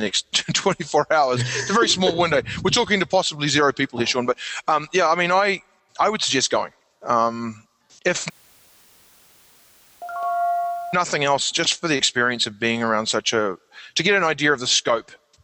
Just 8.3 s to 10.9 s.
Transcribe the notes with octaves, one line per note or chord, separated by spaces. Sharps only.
F5
F6
C#6
F5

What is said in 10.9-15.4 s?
nothing else, just for the experience of being around such a to get an idea of the scope